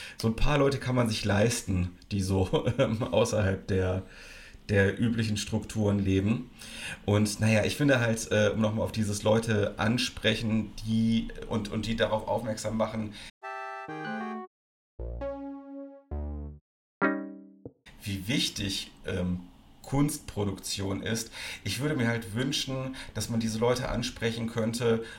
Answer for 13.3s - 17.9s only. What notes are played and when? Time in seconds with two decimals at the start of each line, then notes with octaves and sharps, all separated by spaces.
13.43 G4 E5 A5
13.88 D#3 G4 G#4 G5
14.05 A3 C5 F#6
14.21 F#4
14.99 A#1
15.21 C#4
16.11 D2
17.02 G3 C#4 D#4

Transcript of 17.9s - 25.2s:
wie wichtig ähm, Kunstproduktion ist. Ich würde mir halt wünschen, dass man diese Leute ansprechen könnte,